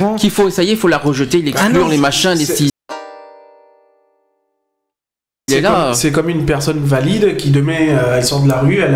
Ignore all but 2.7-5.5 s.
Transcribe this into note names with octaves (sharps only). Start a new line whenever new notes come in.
D4 D#4 G4 A#4 B4